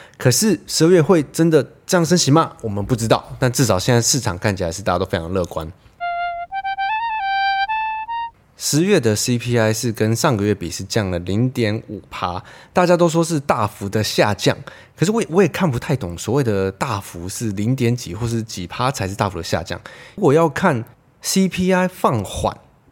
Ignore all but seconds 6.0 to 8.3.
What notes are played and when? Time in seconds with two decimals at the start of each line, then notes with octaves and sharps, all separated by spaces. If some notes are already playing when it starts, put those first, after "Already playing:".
Already playing: F5
6.51 G5
6.63 G5
6.77 G5
6.89 A5
7.00 A#5
7.09 A5
7.20 G5
7.68 A5
8.07 A#5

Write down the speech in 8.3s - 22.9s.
十月的 CPI 是跟上个月比是降了零点五趴，大家都说是大幅的下降，可是我也我也看不太懂所谓的大幅是零点几或是几趴才是大幅的下降。如果要看 CPI 放缓